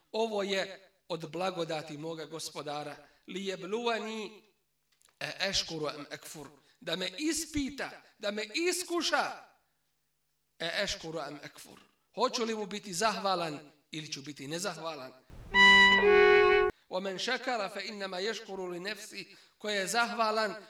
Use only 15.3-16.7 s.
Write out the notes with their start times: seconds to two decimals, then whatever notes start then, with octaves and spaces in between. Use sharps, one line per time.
15.54 G3 B5
16.01 F#4 G#4